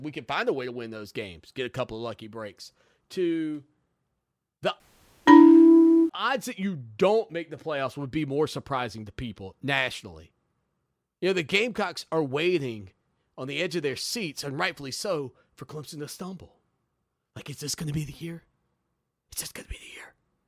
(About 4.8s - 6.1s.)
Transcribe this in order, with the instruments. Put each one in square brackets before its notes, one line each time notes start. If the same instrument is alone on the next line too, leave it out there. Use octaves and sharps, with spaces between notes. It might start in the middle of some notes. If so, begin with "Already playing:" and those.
[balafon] D4 B5 [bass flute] E4